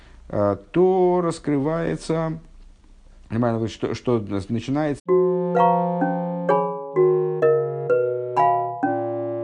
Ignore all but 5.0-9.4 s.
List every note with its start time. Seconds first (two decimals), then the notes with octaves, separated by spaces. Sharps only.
5.08 F3 F#4
5.55 B4 F5 A#5 C#6
6.01 C#4
6.49 G#4 C#5 G#5 B5
6.95 D#3 F#4
7.42 C#3 A#4 D#5
7.89 B2 B4
8.37 F5 G#5 B5
8.83 A#2 C#4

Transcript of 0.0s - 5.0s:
то раскрывается, что, что начинает